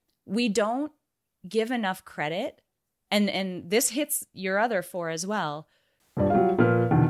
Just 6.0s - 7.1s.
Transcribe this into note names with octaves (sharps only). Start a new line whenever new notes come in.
D#1 G2 D5
F#3 G3 F4 F5
A#2 F3 B4 F6
E2 B2 D3 D#3